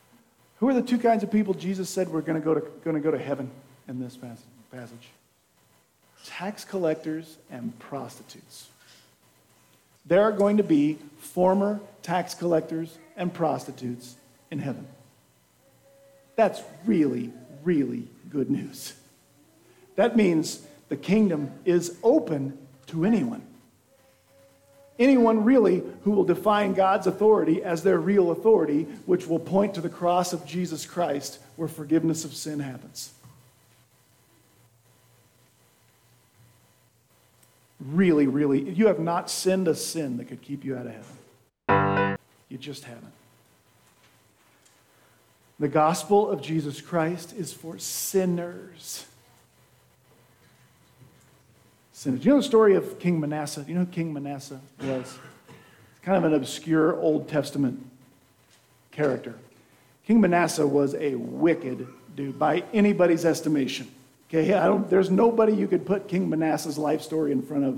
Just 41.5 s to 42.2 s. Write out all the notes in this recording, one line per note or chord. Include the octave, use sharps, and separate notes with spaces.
G2 D3 G3 B4
B4